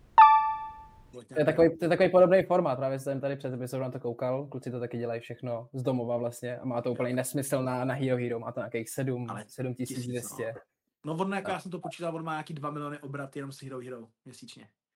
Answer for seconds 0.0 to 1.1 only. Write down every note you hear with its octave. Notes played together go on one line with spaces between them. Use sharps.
A5 D6